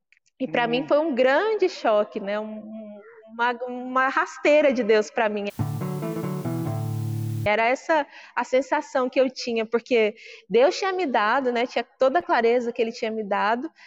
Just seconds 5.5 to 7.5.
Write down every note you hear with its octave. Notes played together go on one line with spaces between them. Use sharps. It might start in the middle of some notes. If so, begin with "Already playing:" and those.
A2 D3
D3 F#3
E3 A3
E3
D3 F#3
B2 E3
A2 D3